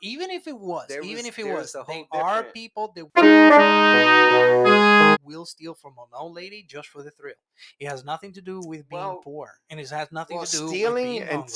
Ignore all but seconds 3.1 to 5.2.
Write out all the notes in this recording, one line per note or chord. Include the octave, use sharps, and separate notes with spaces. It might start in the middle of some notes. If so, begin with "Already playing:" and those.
F4
G#3 D#4
D4
G#3 D#4
B2
B2
G#3 G#4
D#3